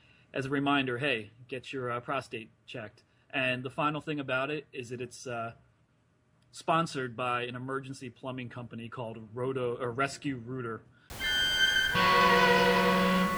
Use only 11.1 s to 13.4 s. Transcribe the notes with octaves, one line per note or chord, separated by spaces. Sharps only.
F#6 G6 A6 C7
F#3 F4 B4 C#6 B6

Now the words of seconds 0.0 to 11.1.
as a reminder. Hey, get your uh, prostate checked. And the final thing about it is that it's uh, sponsored by an emergency plumbing company called Roto or Rescue Rooter.